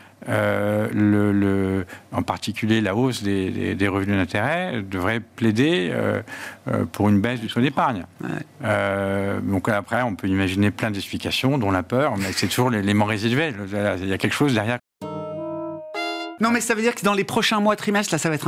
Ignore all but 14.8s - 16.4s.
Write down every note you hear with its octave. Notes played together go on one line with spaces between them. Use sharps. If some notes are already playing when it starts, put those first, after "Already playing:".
G2 D#3 D#4 A4
E4
E4 G#4 F5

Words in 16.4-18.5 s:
Non, mais ça veut dire que dans les prochains mois, trimestres, là, ça va être